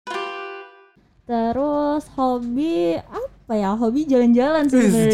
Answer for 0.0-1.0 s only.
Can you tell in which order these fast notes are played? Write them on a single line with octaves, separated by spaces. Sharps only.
B4 F4 G4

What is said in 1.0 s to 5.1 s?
Terus hobi apa ya? Hobi jalan-jalan sebenarnya.